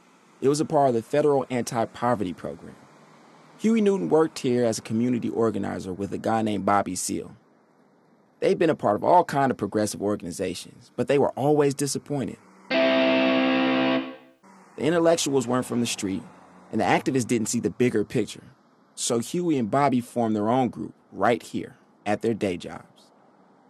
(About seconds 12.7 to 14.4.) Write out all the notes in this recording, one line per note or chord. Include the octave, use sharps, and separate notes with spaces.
C4 E4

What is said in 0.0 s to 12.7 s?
It was a part of the federal anti poverty program. Huey Newton worked here as a community organizer with a guy named Bobby Seale. They'd been a part of all kind of progressive organizations, but they were always disappointed.